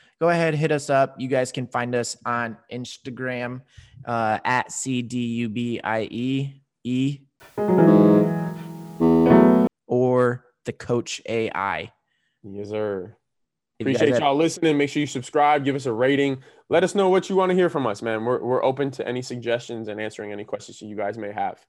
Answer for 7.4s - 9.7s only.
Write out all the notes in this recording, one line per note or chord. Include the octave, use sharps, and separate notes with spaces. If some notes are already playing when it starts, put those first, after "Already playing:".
G#3
F#3
E3 G#3
G#2
E2
B3
F#3 A3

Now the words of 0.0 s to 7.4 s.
go ahead, hit us up. You guys can find us on Instagram uh, at CDUBIE E